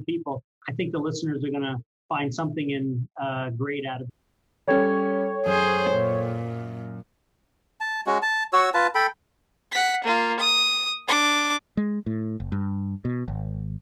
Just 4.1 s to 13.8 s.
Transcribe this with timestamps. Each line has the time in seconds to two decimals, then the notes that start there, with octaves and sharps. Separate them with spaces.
4.68 G3 C#4 A4 C#5 G5 G#6
5.46 F#2 G#4 C5
5.91 A#2
7.80 A5
8.07 G#3 C#4 F#4
8.22 A5
8.53 F#4 C#5 E6
8.74 F4 B4 A5
8.95 A4 G5 B5
9.72 F#5 B6
10.04 A#3 F4
10.39 D#6
11.08 D4 D6
11.77 G#3
12.06 A2
12.40 F#1
12.52 G2
13.05 B2
13.28 G#1